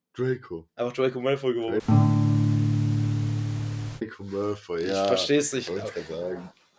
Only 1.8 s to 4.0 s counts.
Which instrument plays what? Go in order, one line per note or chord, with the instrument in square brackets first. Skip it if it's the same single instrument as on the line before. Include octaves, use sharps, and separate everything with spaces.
[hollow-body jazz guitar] A2 D3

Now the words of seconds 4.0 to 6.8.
Draco Malfoy, Ich ja. verstehe es nicht. Ich sagen.